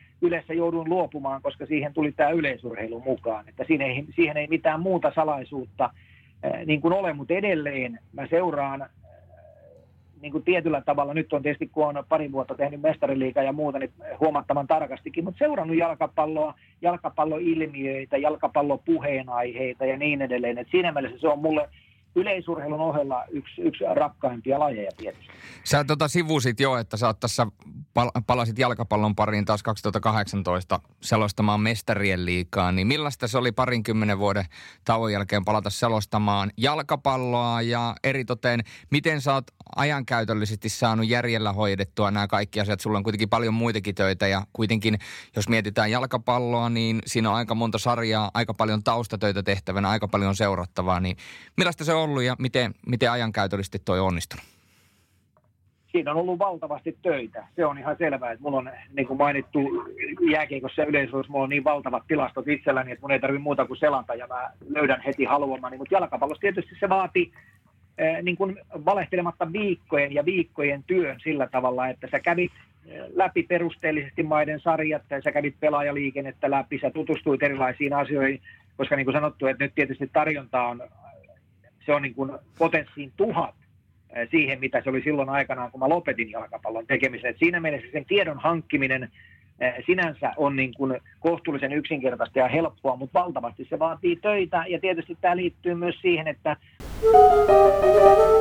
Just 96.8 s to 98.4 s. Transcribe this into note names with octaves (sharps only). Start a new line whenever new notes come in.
A4
G#4 F#5
G#4 F5
G4 D#5
D5
F#4 D#5
G#4
G4 D5
D#5
A4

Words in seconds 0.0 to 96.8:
yleensä joudun luopumaan, koska siihen tuli tämä yleisurheilu mukaan. Että siihen ei, siihen ei mitään muuta salaisuutta eh, niin kuin ole, mutta edelleen mä seuraan niin kuin tietyllä tavalla, nyt on tietysti kun on pari vuotta tehnyt mestariliikaa ja muuta, niin huomattavan tarkastikin, mutta seurannut jalkapalloa, jalkapalloilmiöitä, jalkapallopuheenaiheita ja niin edelleen. Et siinä mielessä se on mulle yleisurheilun ohella yksi, yksi rakkaimpia lajeja tietysti. Sä tota sivusit jo, että sä tässä pal- palasit jalkapallon pariin taas 2018 selostamaan mestarien liikaa, niin millaista se oli parinkymmenen vuoden tauon jälkeen palata selostamaan jalkapalloa ja eritoten, miten sä oot ajankäytöllisesti saanut järjellä hoidettua nämä kaikki asiat? Sulla on kuitenkin paljon muitakin töitä ja kuitenkin, jos mietitään jalkapalloa, niin siinä on aika monta sarjaa, aika paljon taustatöitä tehtävänä, aika paljon seurattavaa, niin millaista se on ollut ja miten, miten ajankäytöllisesti toi on onnistunut? Siinä on ollut valtavasti töitä. Se on ihan selvää, että mulla on, niin kuin mainittu, jääkeikossa ja yleisössä mulla on niin valtavat tilastot itselläni, että mun ei tarvitse muuta kuin selanta ja mä löydän heti haluamani. Mutta jalkapallossa tietysti se vaati eh, niin kuin valehtelematta viikkojen ja viikkojen työn sillä tavalla, että sä kävit eh, läpi perusteellisesti maiden sarjat, sä kävit pelaajaliikennettä läpi, sä tutustuit erilaisiin asioihin, koska niin kuin sanottu, että nyt tietysti tarjonta on se on niin kuin potenssiin tuhat eh, siihen, mitä se oli silloin aikanaan, kun mä lopetin jalkapallon tekemisen. Et siinä mielessä sen tiedon hankkiminen eh, sinänsä on niin kuin kohtuullisen yksinkertaista ja helppoa, mutta valtavasti se vaatii töitä. Ja tietysti tämä liittyy myös siihen, että